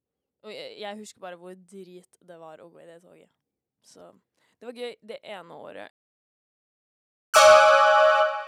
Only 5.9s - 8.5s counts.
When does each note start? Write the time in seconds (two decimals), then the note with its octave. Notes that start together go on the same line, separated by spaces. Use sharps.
7.34 C#5 D#5 G#5 D6 E6 F#6